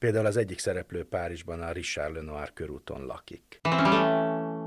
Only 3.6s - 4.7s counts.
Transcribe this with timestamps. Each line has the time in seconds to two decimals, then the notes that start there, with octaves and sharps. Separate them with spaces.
3.65 E3
3.72 C4
3.78 C#4
3.85 G3
3.92 A3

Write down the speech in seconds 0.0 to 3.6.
Például az egyik szereplő Párizsban a Richard Lenoir körúton lakik.